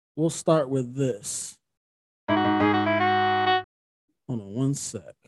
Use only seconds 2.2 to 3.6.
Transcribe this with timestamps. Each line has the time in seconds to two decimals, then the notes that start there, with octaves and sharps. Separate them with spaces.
2.28 G#2 E4
2.36 F#4
2.45 G#2
2.60 G#2 G#4
2.74 F#4
2.86 E4
3.00 F#4
3.46 F#4